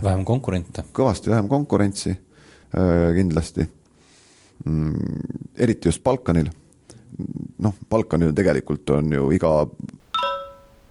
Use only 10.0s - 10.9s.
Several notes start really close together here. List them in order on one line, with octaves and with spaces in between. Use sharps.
E6 B5 C#5